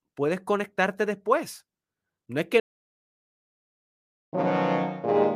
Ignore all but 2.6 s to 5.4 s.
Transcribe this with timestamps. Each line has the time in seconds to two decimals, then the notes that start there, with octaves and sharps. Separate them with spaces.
4.33 B2 D#3 F3 F#3 C#4 C#5
5.04 G2 A#2 D#3 G#3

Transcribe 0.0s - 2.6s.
puedes conectarte después. No es que